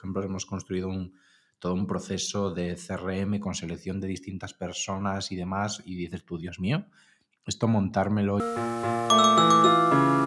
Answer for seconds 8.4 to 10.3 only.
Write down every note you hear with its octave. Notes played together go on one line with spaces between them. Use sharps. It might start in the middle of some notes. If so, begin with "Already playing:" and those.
Already playing: A#3 E6
A#2
A#2
A3 D6
E6
D6
E3 E6
D6
F4 E6
C#3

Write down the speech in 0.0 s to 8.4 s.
ejemplo, hemos construido un, todo un proceso de CRM con selección de distintas personas y demás, y dices tú, Dios mío, esto montármelo